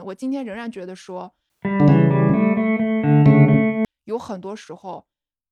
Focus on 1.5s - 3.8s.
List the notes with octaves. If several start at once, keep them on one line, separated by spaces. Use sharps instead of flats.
G3
D3
C#3 E3
G3
A3
A3
A3
D3
C#3 A3
A3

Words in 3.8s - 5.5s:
有很多时候